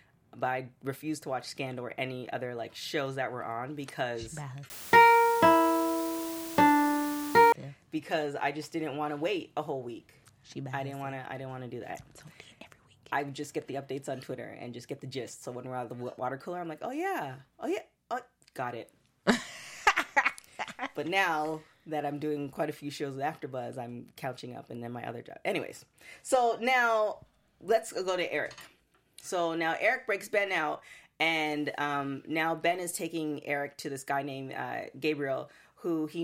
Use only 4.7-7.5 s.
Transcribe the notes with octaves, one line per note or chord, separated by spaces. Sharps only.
A#4
E4
D4
A#4